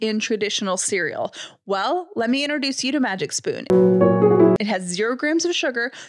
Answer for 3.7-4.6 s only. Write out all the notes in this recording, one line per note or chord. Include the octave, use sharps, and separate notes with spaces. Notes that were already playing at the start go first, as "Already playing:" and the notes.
Already playing: A#2 F#3 B4
A#2 C#5
G#4
F#4
F#3 E4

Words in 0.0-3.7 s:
in traditional cereal. Well, let me introduce you to Magic Spoon.